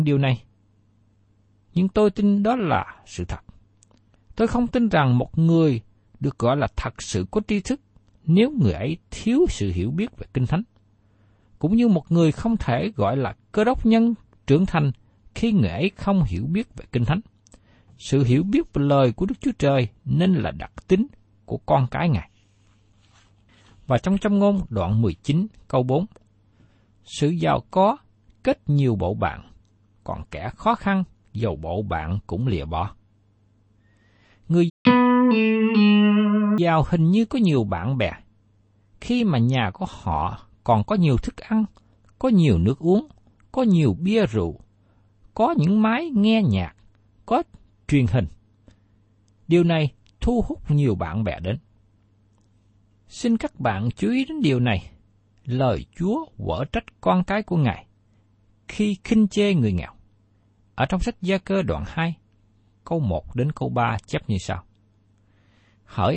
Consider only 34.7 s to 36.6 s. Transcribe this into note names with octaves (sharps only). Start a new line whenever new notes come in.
B3
A3
G#3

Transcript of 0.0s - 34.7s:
điều này, nhưng tôi tin đó là sự thật. Tôi không tin rằng một người được gọi là thật sự có tri thức nếu người ấy thiếu sự hiểu biết về kinh thánh. Cũng như một người không thể gọi là cơ đốc nhân trưởng thành khi người ấy không hiểu biết về kinh thánh. Sự hiểu biết về lời của Đức Chúa Trời nên là đặc tính của con cái Ngài. Và trong trong ngôn đoạn 19 câu 4 Sự giàu có kết nhiều bộ bạn, còn kẻ khó khăn dầu bộ bạn cũng lìa bỏ. Người